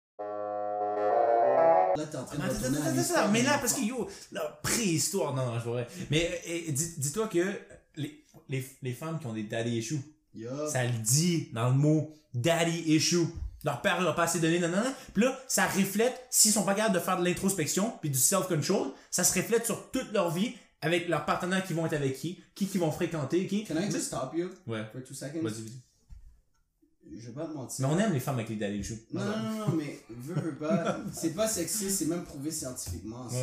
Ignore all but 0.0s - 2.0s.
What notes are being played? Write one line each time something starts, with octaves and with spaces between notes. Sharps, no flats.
G#2
G#2
G#2
A#2
A#2
C3
E3
F#3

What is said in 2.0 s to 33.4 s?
Là, t'es en train de Attends, retourner attends, à attends, l'histoire attends, mais des là, parce que yo, la préhistoire, non, non, je vois. Mais, euh, dis- dis-toi que les, les, les femmes qui ont des daddy issues, ça le dit dans le mot daddy issue. Leur père leur a pas assez donné, non, non, non. Puis là, ça reflète, s'ils sont pas capables de faire de l'introspection puis du self-control, ça se reflète sur toute leur vie avec leurs partenaires qui vont être avec qui, qui qui vont fréquenter, qui. Can I just stop you? Ouais. for two seconds? Vas-y, vas-y. Je vais pas te mentir. Mais on aime les femmes avec les daddy issues. Non, non, non, non, mais veux, veux pas. C'est pas sexy, c'est même prouvé scientifiquement, Ouais.